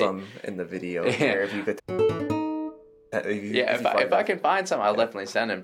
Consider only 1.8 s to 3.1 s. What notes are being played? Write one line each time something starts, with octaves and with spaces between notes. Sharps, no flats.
F#3
A4
E3
D4
D#4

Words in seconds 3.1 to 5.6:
If you, yeah, if if, I, if I can find some, I'll definitely send them